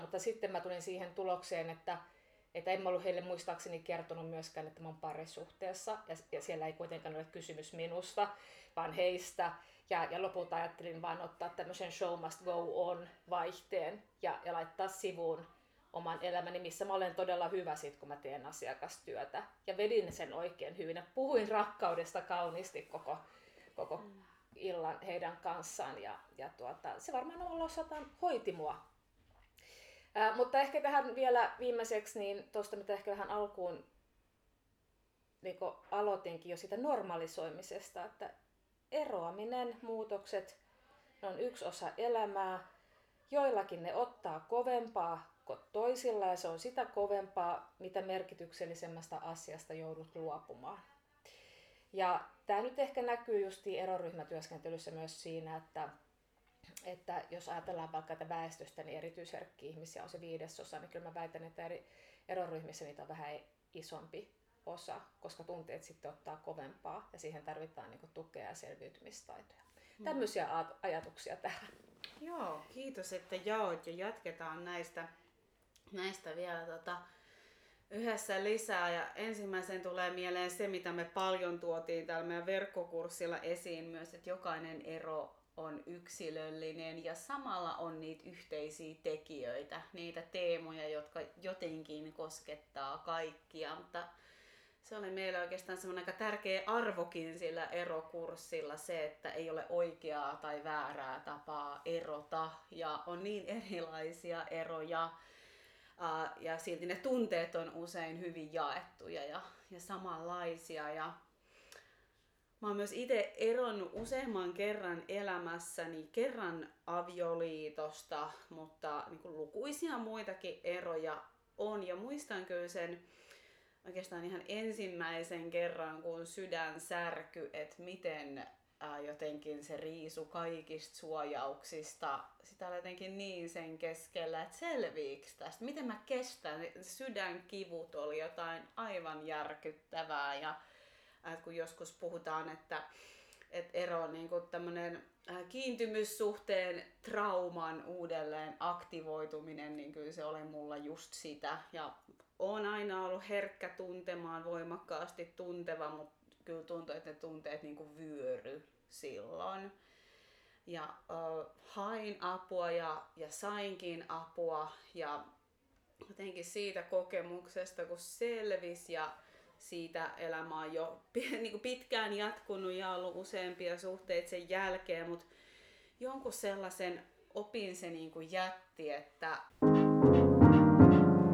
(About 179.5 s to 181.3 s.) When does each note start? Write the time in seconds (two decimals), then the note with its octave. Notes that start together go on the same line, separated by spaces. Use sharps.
179.62 D#3 G#3 C4
180.02 F2 C#3 F3 G#3 B3
180.41 G2 D#3 G3 A#3
180.79 G2 D3 F3 G#3 C#4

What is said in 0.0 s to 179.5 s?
mutta sitten mä tulin siihen tulokseen, että, että en mä ollut heille muistaakseni kertonut myöskään, että mä oon parisuhteessa. Ja, ja siellä ei kuitenkaan ole kysymys minusta, vaan heistä. Ja, ja lopulta ajattelin vaan ottaa tämmöisen show must go on vaihteen ja, ja laittaa sivuun oman elämäni, missä mä olen todella hyvä sit, kun mä teen asiakastyötä. Ja vedin sen oikein hyvin. Puhuin rakkaudesta kauniisti koko, koko mm. illan heidän kanssaan. Ja, ja tuota, se varmaan omalla osaltaan hoiti mua. Ää, mutta ehkä tähän vielä viimeiseksi, niin tuosta mitä ehkä vähän alkuun niin aloitinkin jo sitä normalisoimisesta, että eroaminen, muutokset, ne on yksi osa elämää. Joillakin ne ottaa kovempaa toisilla ja se on sitä kovempaa, mitä merkityksellisemmästä asiasta joudut luopumaan. Ja tämä nyt ehkä näkyy just eroryhmätyöskentelyssä myös siinä, että, että jos ajatellaan vaikka että väestöstä, niin erityisherkki ihmisiä on se viidesosa, niin kyllä mä väitän, että eri eroryhmissä niitä on vähän isompi osa, koska tunteet sitten ottaa kovempaa ja siihen tarvitaan niin tukea ja selviytymistaitoja. Hmm. Tämmöisiä ajatuksia tähän. Joo, kiitos, että jaoit ja jatketaan näistä näistä vielä tota, yhdessä lisää. Ja ensimmäisen tulee mieleen se, mitä me paljon tuotiin täällä meidän verkkokurssilla esiin myös, että jokainen ero on yksilöllinen ja samalla on niitä yhteisiä tekijöitä, niitä teemoja, jotka jotenkin koskettaa kaikkia. Mutta se oli meillä oikeastaan semmoinen aika tärkeä arvokin sillä erokurssilla se, että ei ole oikeaa tai väärää tapaa erota ja on niin erilaisia eroja Ja silti ne tunteet on usein hyvin jaettuja ja, ja samanlaisia. Ja mä oon myös itse eronnut useamman kerran elämässäni, kerran avioliitosta, mutta niin kuin lukuisia muitakin eroja on. Ja muistan kyllä sen oikeastaan ihan ensimmäisen kerran, kun sydän särky, että miten ää, jotenkin se riisu kaikista suojauksista. Sitä oli jotenkin niin sen keskellä, että selviiks tästä, miten mä kestän. Sydänkivut oli jotain aivan järkyttävää ja ää, kun joskus puhutaan, että et ero on niin tämmöinen kiintymyssuhteen trauman uudelleen aktivoituminen, niin kyllä se oli mulla just sitä. Ja on aina ollut herkkä tuntemaan, voimakkaasti tunteva, mutta kyllä tuntui, että ne tunteet niin kuin vyöry silloin. Ja äh, hain apua ja, ja sainkin apua ja jotenkin siitä kokemuksesta, kun selvis ja siitä elämä on jo niin kuin pitkään jatkunut ja ollut useampia suhteita sen jälkeen, mutta jonkun sellaisen opin se niin kuin jätti, että,